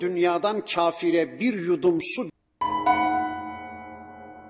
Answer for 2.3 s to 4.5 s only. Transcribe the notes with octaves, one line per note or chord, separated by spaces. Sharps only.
B5
F#5 B5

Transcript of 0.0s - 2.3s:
dünyadan kafire bir yudum su